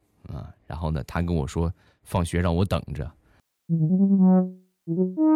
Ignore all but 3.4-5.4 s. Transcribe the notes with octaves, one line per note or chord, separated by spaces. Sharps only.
E3
D#3
F#3
G3
G3
F#3
E3
F#3
D#4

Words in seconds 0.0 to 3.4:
啊，然后呢，他跟我说放学让我等着，